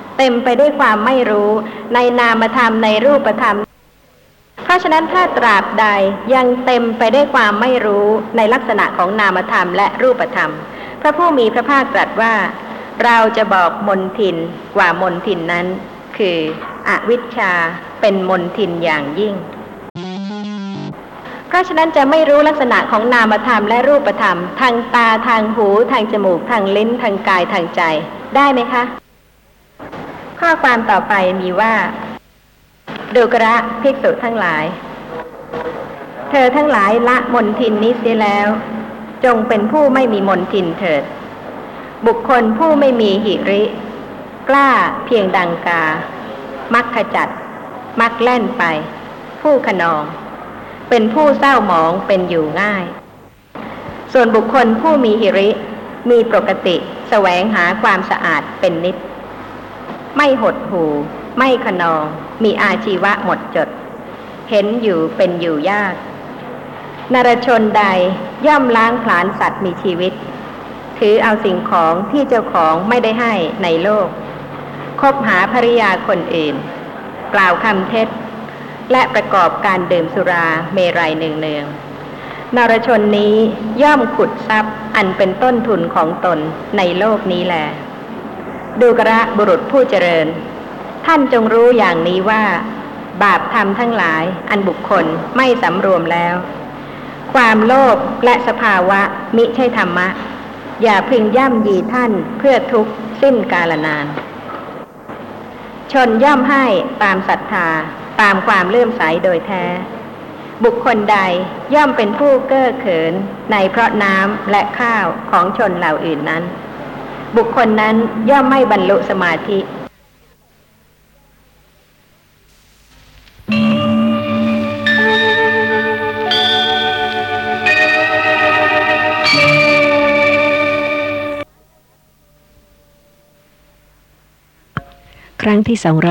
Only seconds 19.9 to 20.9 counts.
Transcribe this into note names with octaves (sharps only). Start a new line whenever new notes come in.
F3
F#3
G3
G#3
G#3
G3
D3